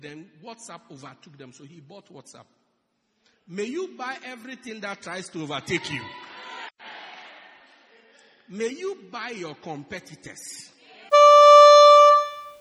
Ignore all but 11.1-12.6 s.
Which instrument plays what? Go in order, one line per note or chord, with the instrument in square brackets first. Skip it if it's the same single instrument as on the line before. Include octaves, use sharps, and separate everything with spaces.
[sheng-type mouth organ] D5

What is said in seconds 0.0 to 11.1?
Then WhatsApp overtook them, so he bought WhatsApp. May you buy everything that tries to overtake you. May you buy your competitors.